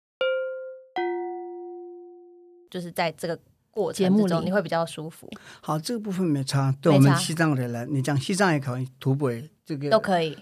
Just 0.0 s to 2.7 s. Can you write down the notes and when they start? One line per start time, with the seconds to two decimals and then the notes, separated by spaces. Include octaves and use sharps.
0.21 C5
0.96 F4 F#5